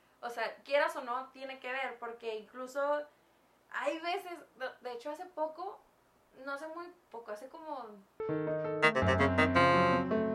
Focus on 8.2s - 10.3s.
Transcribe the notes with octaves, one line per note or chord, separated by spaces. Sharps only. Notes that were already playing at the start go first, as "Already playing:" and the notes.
Already playing: A4
D#3
D#4
A4
D#3 A3
C3
F#2
C3
C#3 C4
D#3 C4
C#3 F3
F#3
C4
A3